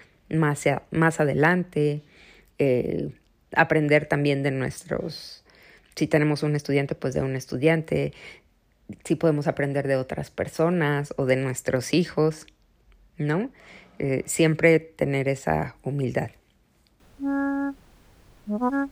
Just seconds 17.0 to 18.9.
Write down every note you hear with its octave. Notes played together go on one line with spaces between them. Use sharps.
C#4
G#3
B3
C#4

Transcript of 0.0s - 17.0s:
más, más adelante, eh, aprender también de nuestros, si tenemos un estudiante, pues de un estudiante, si podemos aprender de otras personas o de nuestros hijos, ¿no? Eh, siempre tener esa humildad.